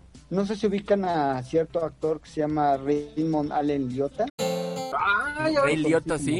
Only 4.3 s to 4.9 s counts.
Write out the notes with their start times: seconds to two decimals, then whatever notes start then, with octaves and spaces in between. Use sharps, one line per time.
4.39 A2 F3 C4 A4
4.76 C4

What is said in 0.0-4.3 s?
No sé si ubican a cierto actor que se llama Raymond Allen Liotta.